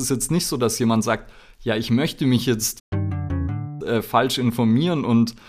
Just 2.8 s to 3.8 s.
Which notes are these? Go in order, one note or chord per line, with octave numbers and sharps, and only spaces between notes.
G2 D#3
F#2 D3
F2 C#3
E2
G#2 D3
A2